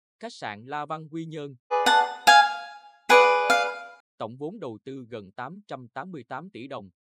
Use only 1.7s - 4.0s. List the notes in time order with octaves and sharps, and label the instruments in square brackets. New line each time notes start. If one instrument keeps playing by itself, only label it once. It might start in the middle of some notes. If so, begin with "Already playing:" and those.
Already playing: [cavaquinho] G#4 B4 D5
F#5 A5
F5 G#5
G#4 B4 D5 F#5
F5